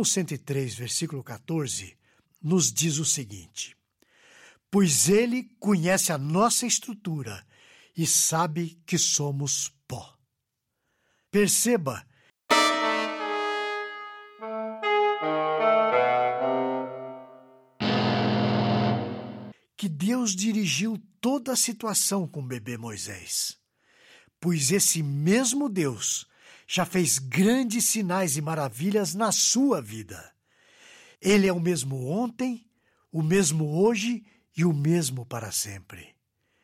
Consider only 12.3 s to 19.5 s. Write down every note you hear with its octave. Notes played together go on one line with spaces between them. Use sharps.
D#4 D5 E5
A3
G#4
A3
G#4
D#3
A3
B2
C3
G#2 B2